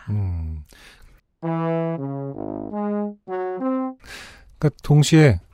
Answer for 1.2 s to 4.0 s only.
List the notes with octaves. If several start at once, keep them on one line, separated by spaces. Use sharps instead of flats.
E3
C#3
G#1
G#3
F#3
C4